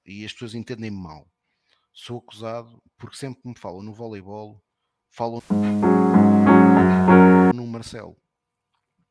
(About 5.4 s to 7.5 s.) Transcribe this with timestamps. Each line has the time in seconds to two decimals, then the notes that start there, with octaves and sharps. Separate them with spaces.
5.50 G#2
5.83 F#3 C#4 G#4
6.14 G#2
6.46 F#3 C#4 G#4
6.77 F#2
7.08 F#3 C#4 A#4